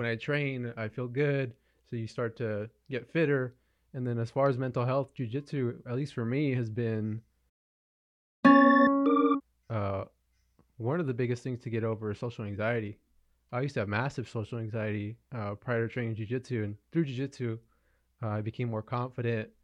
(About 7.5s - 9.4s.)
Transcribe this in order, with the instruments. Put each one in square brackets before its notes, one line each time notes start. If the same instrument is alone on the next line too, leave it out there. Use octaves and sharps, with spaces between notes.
[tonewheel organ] B3 C#5 A6 [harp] C#4
[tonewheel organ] D4 A#4 D6